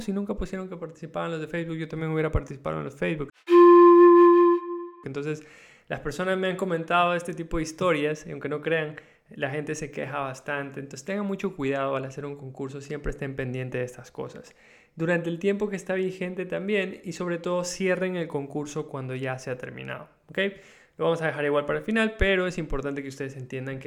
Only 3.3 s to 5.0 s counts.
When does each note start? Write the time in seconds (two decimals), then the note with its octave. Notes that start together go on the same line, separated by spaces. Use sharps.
3.48 F4